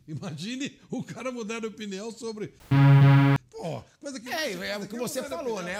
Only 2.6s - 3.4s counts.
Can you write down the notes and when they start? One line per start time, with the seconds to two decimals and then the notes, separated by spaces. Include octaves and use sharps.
2.71 C#3
3.01 C#3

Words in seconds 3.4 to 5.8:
Pô, coisa que. É, é o que você falou, né?